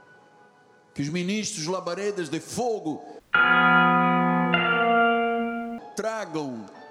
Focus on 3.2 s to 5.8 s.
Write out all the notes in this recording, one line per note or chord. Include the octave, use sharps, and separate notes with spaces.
F3 B3 G#4 F6
A#3 F5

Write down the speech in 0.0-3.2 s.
Que os ministros labaredas de fogo